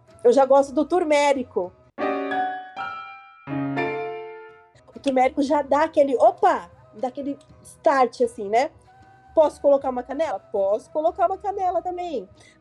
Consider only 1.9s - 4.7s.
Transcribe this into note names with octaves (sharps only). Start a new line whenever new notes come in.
C#4 D4 F#4 G4 D5 D#5
F#5 G#6
G5 E6 F6
C#3 D#4
F4 A4 F5 A6 C7 D7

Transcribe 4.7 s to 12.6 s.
O turmérico já dá aquele, opa, dá aquele start assim, né? Posso colocar uma canela? Posso colocar uma canela também.